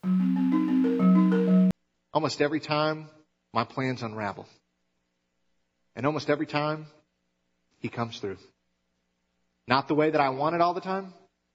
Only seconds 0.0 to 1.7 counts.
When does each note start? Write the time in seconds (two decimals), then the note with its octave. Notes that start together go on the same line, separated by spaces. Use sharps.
0.03 F#3
0.20 C4
0.36 C4
0.52 D#4
0.68 C4
0.84 A#4
1.00 F#3
1.15 D#4
1.32 A#4
1.48 F#3